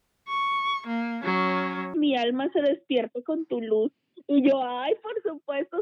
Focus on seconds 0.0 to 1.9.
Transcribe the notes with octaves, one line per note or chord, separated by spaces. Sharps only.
C#6
A#3
F#3 C#4